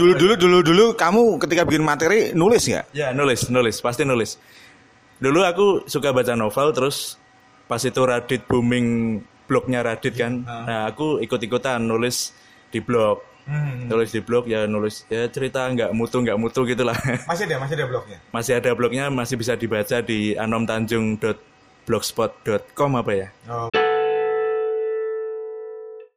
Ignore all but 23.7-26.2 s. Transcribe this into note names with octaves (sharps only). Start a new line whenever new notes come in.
A4 B4 F#5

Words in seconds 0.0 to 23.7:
Dulu dulu dulu dulu kamu ketika bikin materi nulis nggak? Ya, nulis, nulis, pasti nulis. Dulu aku suka baca novel terus pas itu Radit booming blognya Radit kan. Nah, aku ikut-ikutan nulis di blog. Nulis di blog ya nulis ya cerita nggak mutu nggak mutu gitulah. Masih ada, masih ada blognya. masih ada blognya masih bisa dibaca di anomtanjung.blogspot.com apa ya Oh.